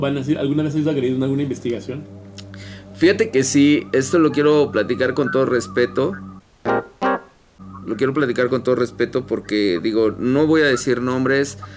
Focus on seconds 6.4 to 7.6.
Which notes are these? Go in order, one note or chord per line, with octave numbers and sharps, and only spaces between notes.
A#2 G#3 C4 G4 A#4
G3 C4 G4 A#4 C#5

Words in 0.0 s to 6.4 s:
¿Van a decir, ¿Alguna vez ha sido agredido en alguna investigación? Fíjate que sí, esto lo quiero platicar con todo respeto.